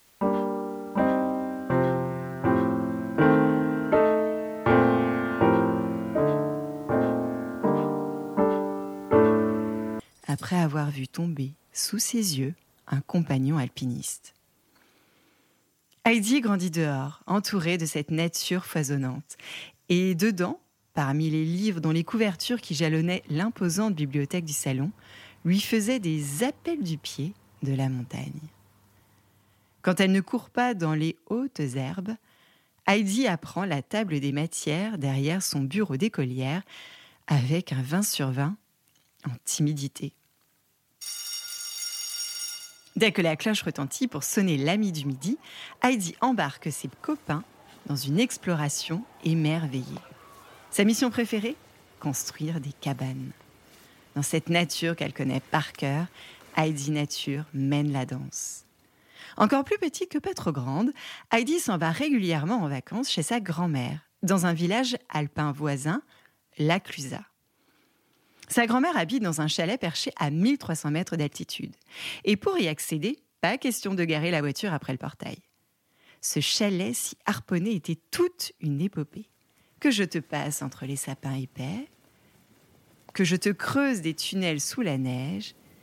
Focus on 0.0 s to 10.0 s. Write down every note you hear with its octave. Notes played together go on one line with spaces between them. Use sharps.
G3 A#3 D4
G3 C4 D#4
C3 F3 C4
A2 F3 C4 G4
D#3 A3 C4
A3 D#4 A4
A#2 A3 C4
A2 F3 C4 G4 A#4
D3 A3 D#4
A#2 A3 C4 D#4
D3 G3 A#3 D#4
G3 D4 A4
A2 A3 D4 A4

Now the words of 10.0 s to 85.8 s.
après avoir vu tomber sous ses yeux un compagnon alpiniste. Heidi grandit dehors, entourée de cette nature foisonnante. Et dedans, parmi les livres dont les couvertures qui jalonnaient l'imposante bibliothèque du salon, lui faisaient des appels du pied de la montagne. Quand elle ne court pas dans les hautes herbes, Heidi apprend la table des matières derrière son bureau d'écolière avec un 20 sur 20 en timidité. Dès que la cloche retentit pour sonner l'ami du midi, Heidi embarque ses copains dans une exploration émerveillée. Sa mission préférée? Construire des cabanes. Dans cette nature qu'elle connaît par cœur, Heidi Nature mène la danse. Encore plus petite que pas trop grande, Heidi s'en va régulièrement en vacances chez sa grand-mère, dans un village alpin voisin, La Clusa. Sa grand-mère habite dans un chalet perché à 1300 mètres d'altitude. Et pour y accéder, pas question de garer la voiture après le portail. Ce chalet si harponné était toute une épopée. Que je te passe entre les sapins épais, que je te creuse des tunnels sous la neige,